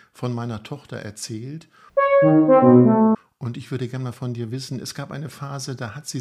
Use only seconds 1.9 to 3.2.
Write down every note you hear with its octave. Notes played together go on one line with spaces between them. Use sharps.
C#5
D#3
C4
B2
A3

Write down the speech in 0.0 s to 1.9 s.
von meiner Tochter erzählt